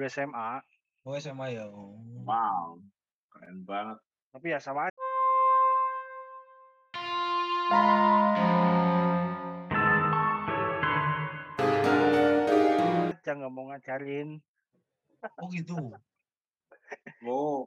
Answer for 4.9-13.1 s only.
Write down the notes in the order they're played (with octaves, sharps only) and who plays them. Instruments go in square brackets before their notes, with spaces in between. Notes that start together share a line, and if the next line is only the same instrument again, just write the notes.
[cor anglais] C5
[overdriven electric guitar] F4
[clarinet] G#3 [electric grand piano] F5 A#5 B5
[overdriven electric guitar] F#2 [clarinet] F3
[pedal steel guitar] D#3 G#3 B3 A5 E6
A5 C#6
E3 G4 A4 C#5
D3 D#3 B4 C#5 C6
[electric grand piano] G#2 C3 G#4 [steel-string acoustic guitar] A4 [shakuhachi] F5
[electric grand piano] F#2 G#5 F6 [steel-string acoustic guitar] D4 A#4 [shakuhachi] F#5
[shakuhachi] D5 [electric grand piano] F#5
[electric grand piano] D#4 G4 [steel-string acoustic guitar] G#4 [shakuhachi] F5
[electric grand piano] E3 F3 F#4 [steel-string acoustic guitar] G3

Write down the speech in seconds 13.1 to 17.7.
aja nggak mau ngajarin. Oh gitu. Oh,